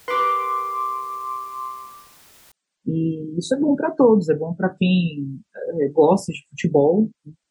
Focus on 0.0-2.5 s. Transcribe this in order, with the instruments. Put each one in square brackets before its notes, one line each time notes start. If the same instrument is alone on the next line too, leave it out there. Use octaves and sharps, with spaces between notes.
[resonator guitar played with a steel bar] G4 A#4 B4 [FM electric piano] C6 D6